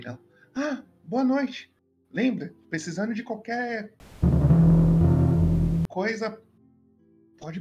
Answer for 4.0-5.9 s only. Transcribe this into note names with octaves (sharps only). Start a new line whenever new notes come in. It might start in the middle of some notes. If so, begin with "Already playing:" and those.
D2 C3 F3
E3
D3
E3
F1
F2 C3
F1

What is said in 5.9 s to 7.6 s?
coisa, pode